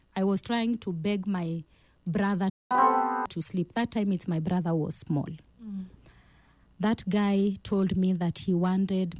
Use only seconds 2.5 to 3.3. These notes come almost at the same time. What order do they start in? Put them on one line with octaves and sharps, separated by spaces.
B3 G4 C4 A4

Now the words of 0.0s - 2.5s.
I was trying to beg my brother